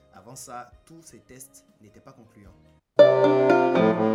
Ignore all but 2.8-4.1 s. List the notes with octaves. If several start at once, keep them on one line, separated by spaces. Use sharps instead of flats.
C3 D5
D4
F4
A2 F3
A2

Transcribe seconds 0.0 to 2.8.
Avant ça, tous ces tests n'étaient pas concluants.